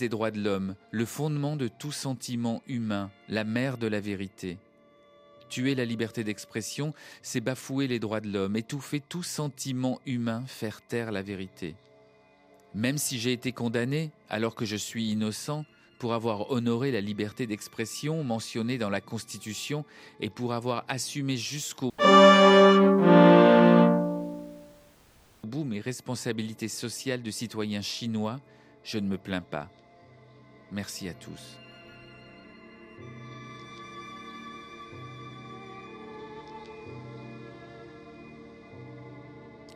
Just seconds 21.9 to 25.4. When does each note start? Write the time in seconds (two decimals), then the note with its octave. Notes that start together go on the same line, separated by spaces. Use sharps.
22.03 G3 C#4 D5
23.01 F3 A#3 D4